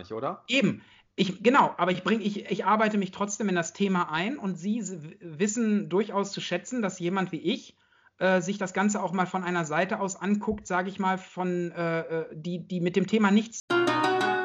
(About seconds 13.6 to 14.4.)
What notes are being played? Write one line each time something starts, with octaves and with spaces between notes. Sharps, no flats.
B2 F4
B2 D#4
B2 F#4
G#3 F#4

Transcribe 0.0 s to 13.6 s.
nicht, oder? Eben. Ich, genau, aber ich, bring, ich, ich arbeite mich trotzdem in das Thema ein und Sie wissen durchaus zu schätzen, dass jemand wie ich äh, sich das Ganze auch mal von einer Seite aus anguckt, sage ich mal, von äh, äh, die, die mit dem Thema nichts